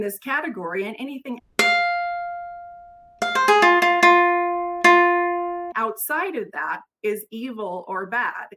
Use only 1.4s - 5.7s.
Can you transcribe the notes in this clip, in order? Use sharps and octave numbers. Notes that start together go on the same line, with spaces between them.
F5
F5
C5
G#4
F4
F4
F4
F4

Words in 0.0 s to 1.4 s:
this category, and anything